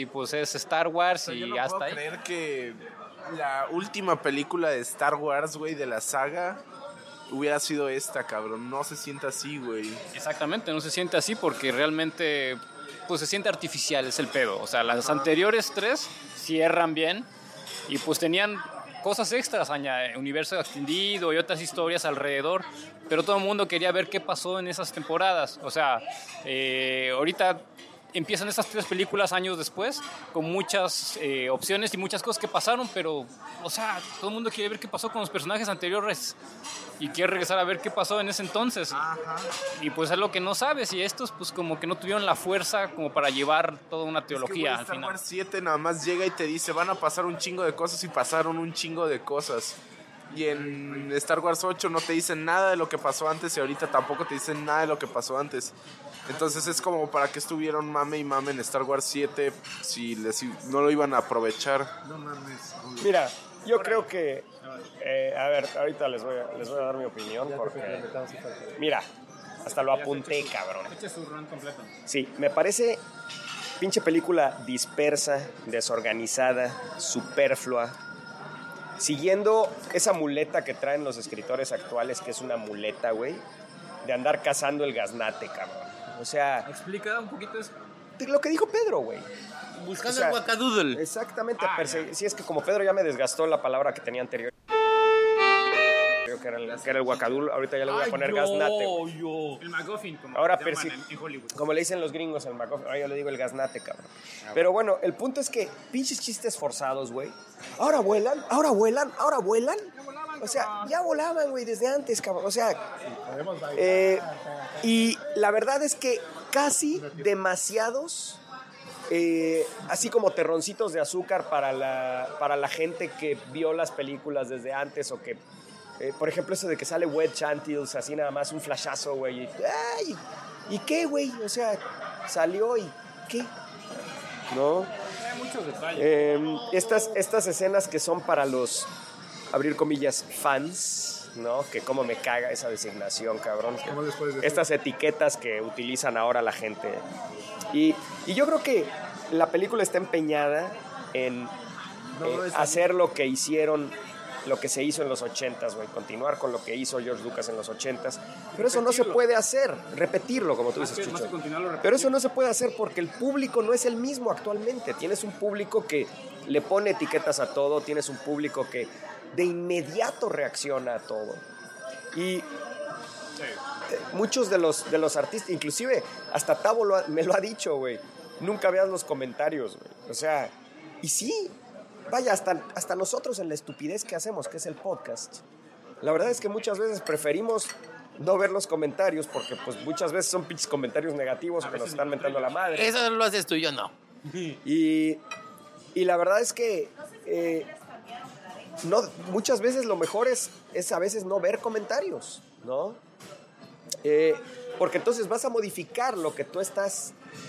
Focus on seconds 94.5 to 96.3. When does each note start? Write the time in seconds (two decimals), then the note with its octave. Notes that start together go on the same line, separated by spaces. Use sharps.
94.69 A4
95.37 G4
95.73 D#5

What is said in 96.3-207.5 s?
yo, que era el, que era el guacadul, ahorita ya le voy a poner gaznate. güey. El McGuffin, como Ahora llaman en, en Hollywood. Como le dicen los gringos el McGuffin, ahora yo le digo el gaznate, cabrón. Pero bueno, el punto es que pinches chistes forzados, güey. Ahora vuelan, ahora vuelan, ahora vuelan. O sea, ya volaban, güey, desde antes, cabrón. O sea, eh, y la verdad es que casi demasiados, eh, así como terroncitos de azúcar para la, para la gente que vio las películas desde antes o que, eh, por ejemplo, eso de que sale Wet Chantils, así nada más un flashazo, güey. y, ¿Y qué, güey? O sea, salió y ¿qué? ¿No? Hay muchos detalles. Eh, estas, estas escenas que son para los, abrir comillas, fans, ¿no? Que como me caga esa designación, cabrón. ¿Cómo les puedes decir? Estas etiquetas que utilizan ahora la gente. Y, y yo creo que la película está empeñada en eh, hacer lo que hicieron, lo que se hizo en los 80s, güey, continuar con lo que hizo George Lucas en los 80s. Pero eso no se puede hacer, repetirlo, como tú Más dices, que- Chucho. Pero eso no se puede hacer porque el público no es el mismo actualmente. Tienes un público que le pone etiquetas a todo, tienes un público que de inmediato reacciona a todo. Y eh, muchos de los, de los artistas, inclusive hasta Tavo lo ha- me lo ha dicho, güey. Nunca veas los comentarios, güey. O sea, y sí, vaya, hasta, hasta nosotros en la estupidez que hacemos, que es el podcast. La verdad es que muchas veces preferimos no ver los comentarios porque pues muchas veces son pinches comentarios negativos que nos están mentando la madre. Eso lo haces tú, yo no. Y, y la verdad es que eh, no, muchas veces lo mejor es, es a veces no ver comentarios, ¿no? Eh, porque entonces vas a modificar lo que tú estás